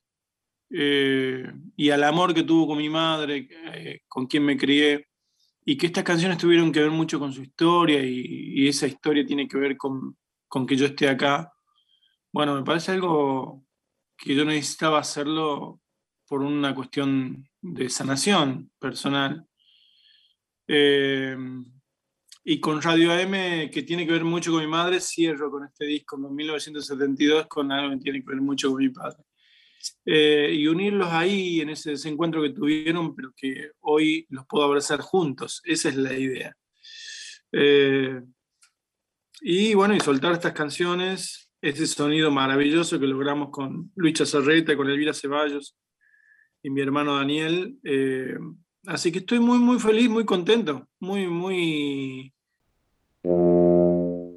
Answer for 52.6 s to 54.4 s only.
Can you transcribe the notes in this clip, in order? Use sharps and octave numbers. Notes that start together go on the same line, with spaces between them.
F2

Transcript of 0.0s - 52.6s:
eh, y al amor que tuvo con mi madre, eh, con quien me crié, y que estas canciones tuvieron que ver mucho con su historia y, esa historia tiene que ver con, que yo esté acá. Bueno, me parece algo que yo necesitaba hacerlo por una cuestión de sanación personal. Eh, y con Radio AM, que tiene que ver mucho con mi madre, cierro con este disco en 1972 con algo que tiene que ver mucho con mi padre. Eh, y unirlos ahí en ese desencuentro que tuvieron, pero que hoy los puedo abrazar juntos. Esa es la idea. Eh, y bueno, y soltar estas canciones, ese sonido maravilloso que logramos con Luis Chazarreta, con Elvira Ceballos, y mi hermano Daniel. Eh, así que estoy muy, muy feliz, muy contento, muy, muy